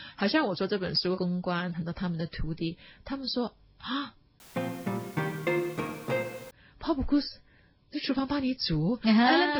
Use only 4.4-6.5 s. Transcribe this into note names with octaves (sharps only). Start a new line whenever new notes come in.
A#2 F3 C4 F4
C2 A#2 G3
D#3 G3 A#3 G4
D#3 A#3 F4 C5
D#2 D#3 A#3
C2 A#2 A#3 G4 C5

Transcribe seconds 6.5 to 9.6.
，Pop Goose 在厨房帮你煮。